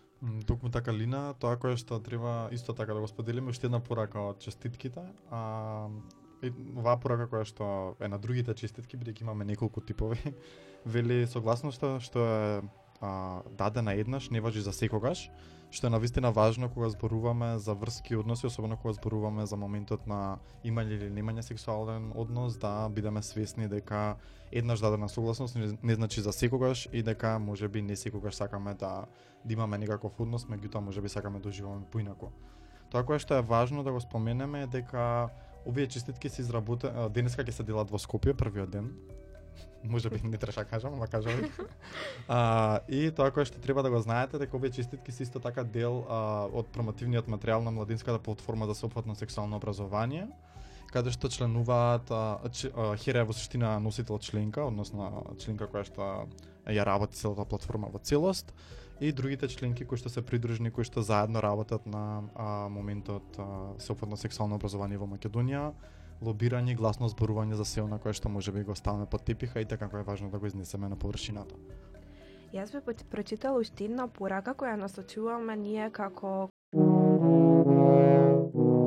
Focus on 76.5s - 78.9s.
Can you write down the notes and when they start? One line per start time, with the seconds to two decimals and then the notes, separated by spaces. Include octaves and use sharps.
76.74 D#3 F#3
77.19 C#3 E3
77.64 C#3 E3
78.54 B2 D#3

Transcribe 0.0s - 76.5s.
Токму така Лина, тоа кое што треба исто така да го споделиме уште една порака од честитките, а и оваа порака која што е на другите честитки, бидејќи имаме неколку типови, вели согласно што што е а, дадена еднаш, не важи за секогаш, што е навистина важно кога зборуваме за врски односи, особено кога зборуваме за моментот на имање или немање сексуален однос, да бидеме свесни дека еднаш дадена согласност не, не значи за секогаш и дека можеби не секогаш сакаме да, да имаме некаков однос, меѓутоа можеби сакаме да живееме поинаку. Тоа кое што е важно да го споменеме е дека овие честитки се изработени денеска ќе се делат во Скопје првиот ден може би не треба да кажам, ама кажам. а, и тоа кое што треба да го знаете дека овие честитки се исто така дел а, од промотивниот материјал на младинската платформа за сопфатно сексуално образование каде што членуваат Хера е во суштина носител членка, односно членка која што ја работи целата платформа во целост и другите членки кои што се придружни, кои што заедно работат на а, моментот а, сопфатно сексуално образование во Македонија лобирање и гласно зборување за се она кое што може би го ставаме под тепиха и така како е важно да го изнесеме на површината. Јас би прочитала уште една порака која насочуваме ние како